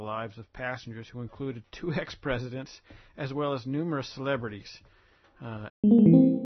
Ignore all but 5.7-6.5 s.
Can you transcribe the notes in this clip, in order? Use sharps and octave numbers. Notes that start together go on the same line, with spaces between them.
G#3
A#3
G#3
E3
C4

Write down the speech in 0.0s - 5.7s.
lives of passengers who included two ex-presidents as well as numerous celebrities, uh,